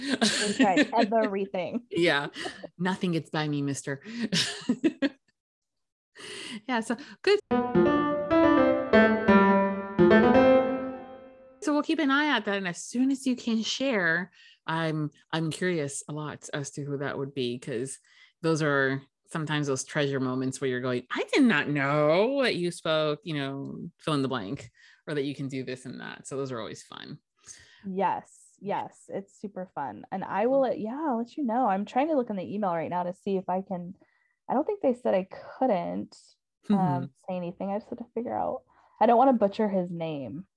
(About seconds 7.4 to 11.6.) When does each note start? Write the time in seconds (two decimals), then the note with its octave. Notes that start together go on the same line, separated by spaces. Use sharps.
7.51 B3
7.75 F3
7.86 D4
8.31 E4
8.43 D4
8.57 C4
8.93 A3
9.28 G3
9.99 F3
10.11 A3
10.23 B3
10.34 C4